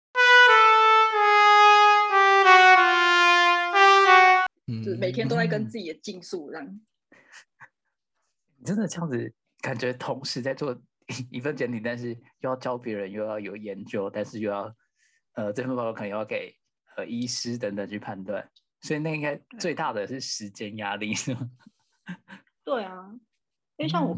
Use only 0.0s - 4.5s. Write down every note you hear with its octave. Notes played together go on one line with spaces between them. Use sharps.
B4
A4
G#4
G4
F#4
F4
G4
F#4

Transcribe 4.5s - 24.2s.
嗯，就是每天都在跟嗯。自己的竞速这样。你真的这样子，感觉同时在做一份简体，但是又要教别人，又要有研究，但是又要呃这份报告可能要给呃医师等等去判断，所以那应该最大的是时间压力，是吗？对啊，因为像我嗯。